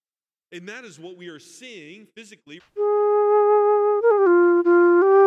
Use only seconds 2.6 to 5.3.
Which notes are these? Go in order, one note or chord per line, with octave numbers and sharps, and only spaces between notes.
G#4
A#4
G#4
G4
F4
F4
G4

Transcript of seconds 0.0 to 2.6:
And that is what we are seeing physically